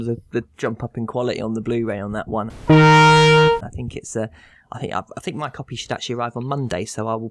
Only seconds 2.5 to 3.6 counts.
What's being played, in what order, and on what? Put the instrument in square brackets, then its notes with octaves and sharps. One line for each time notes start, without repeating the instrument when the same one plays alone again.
[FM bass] D#3 [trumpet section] A#4